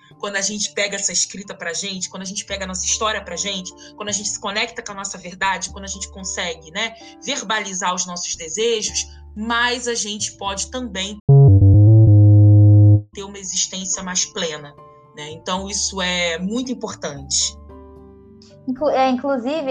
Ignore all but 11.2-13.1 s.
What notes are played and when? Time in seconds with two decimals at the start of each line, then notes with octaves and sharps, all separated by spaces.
11.29 C#3
11.48 G2
11.61 G2
11.74 G#2
11.87 A2
12.07 G#2